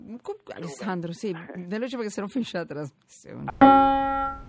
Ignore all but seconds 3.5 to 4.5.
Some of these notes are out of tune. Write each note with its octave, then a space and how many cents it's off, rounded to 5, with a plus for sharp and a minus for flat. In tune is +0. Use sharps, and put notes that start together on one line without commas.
C#4 -30